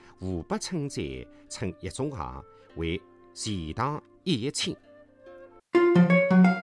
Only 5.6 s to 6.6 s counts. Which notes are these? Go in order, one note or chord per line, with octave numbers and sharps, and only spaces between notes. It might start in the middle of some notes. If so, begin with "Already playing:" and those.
F4
F3
C#5
F#3
F5